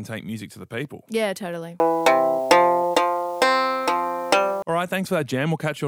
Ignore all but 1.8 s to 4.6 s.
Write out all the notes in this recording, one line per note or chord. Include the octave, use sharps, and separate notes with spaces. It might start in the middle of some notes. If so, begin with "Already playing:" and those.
Already playing: E3
C3
F3
F3
C4
F3
G3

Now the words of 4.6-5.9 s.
All right, thanks for that, Jan. We'll catch you